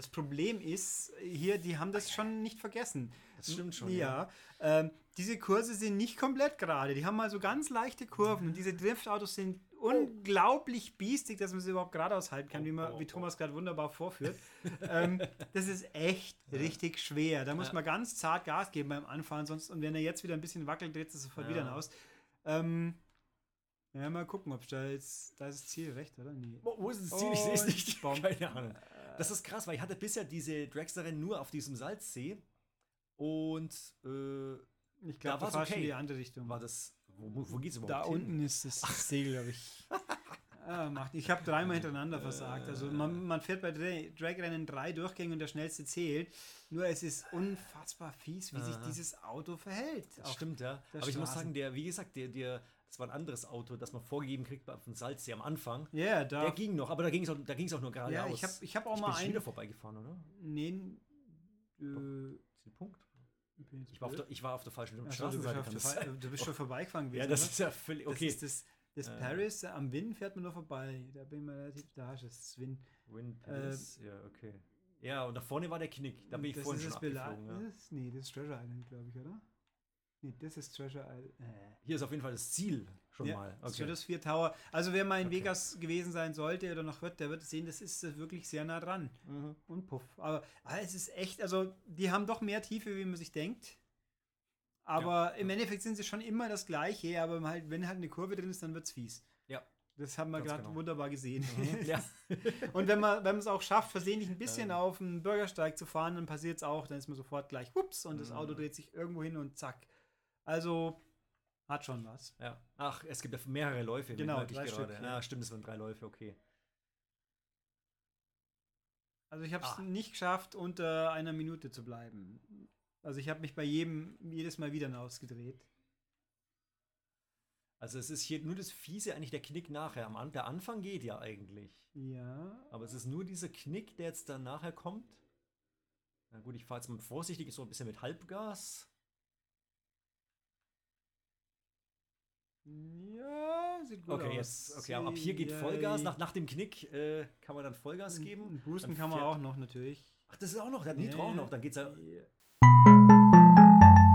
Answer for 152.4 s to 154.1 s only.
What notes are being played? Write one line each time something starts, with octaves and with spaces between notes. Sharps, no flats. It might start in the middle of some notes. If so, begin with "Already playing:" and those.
B2 B5
G#3 B5
G#3 A5
F3 A5
G#3 G#5
F#2 A5
A5